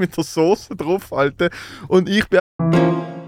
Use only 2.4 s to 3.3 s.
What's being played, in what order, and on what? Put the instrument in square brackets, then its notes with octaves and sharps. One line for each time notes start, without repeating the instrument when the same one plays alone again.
[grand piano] E3
[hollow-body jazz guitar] F3 A#3 C#4